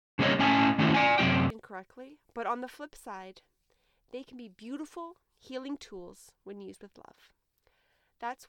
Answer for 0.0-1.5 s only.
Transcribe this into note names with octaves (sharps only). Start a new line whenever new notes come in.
C#3 G3 A#3 C#5 D#5
A2 C#4 D#5 G#5 A5
D#3 A3 C#4 D4 E4 F#4
D5 G#5
F#2 C3 A#3 F#4 G5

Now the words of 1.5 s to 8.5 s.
incorrectly, but on the flip side, they can be beautiful, healing tools when used with love. That's